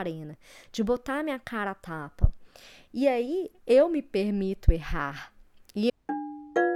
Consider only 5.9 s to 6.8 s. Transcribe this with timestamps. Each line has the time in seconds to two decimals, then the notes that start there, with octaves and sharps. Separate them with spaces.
6.09 D4
6.56 F4 B4 D5 F5